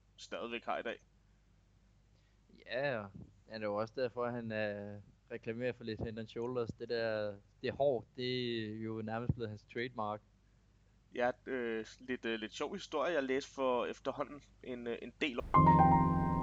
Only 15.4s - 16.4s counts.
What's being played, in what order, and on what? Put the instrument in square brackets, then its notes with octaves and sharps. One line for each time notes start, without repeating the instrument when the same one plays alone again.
[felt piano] F2 D#3 C6
A#5
G5
A#5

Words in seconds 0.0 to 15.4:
stadigvæk har i dag. Ja, og det er jo også derfor, at han øh, reklamerer for lidt Head and Shoulders. Det der, det hår, det er jo nærmest blevet hans trademark. Ja, øh, lidt, øh, lidt sjov historie, jeg læste for efterhånden en, øh, en del